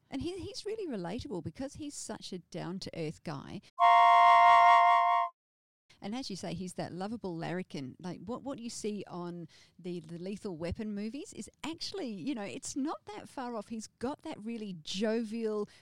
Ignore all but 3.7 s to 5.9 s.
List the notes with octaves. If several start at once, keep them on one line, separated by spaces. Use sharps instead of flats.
F5 A#5 C6 C#6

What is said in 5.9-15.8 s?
And as you say, he's that lovable larrikin. Like what, what you see on the, the Lethal Weapon movies is actually, you know, it's not that far off. He's got that really jovial,